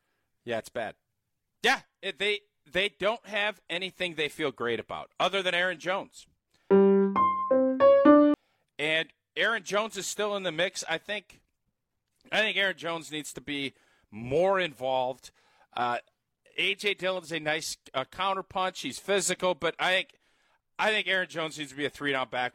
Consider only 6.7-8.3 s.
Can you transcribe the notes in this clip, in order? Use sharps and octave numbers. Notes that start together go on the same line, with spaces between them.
G3
C6
C4
C#5
D4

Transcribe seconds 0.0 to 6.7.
Yeah, it's bad. Yeah, it, they they don't have anything they feel great about other than Aaron Jones,